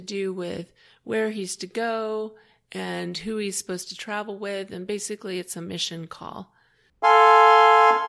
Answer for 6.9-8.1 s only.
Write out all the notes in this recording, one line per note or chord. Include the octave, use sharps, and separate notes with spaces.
A4 F5 G#5 C6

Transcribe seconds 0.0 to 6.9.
do with where he's to go and who he's supposed to travel with. And basically, it's a mission call.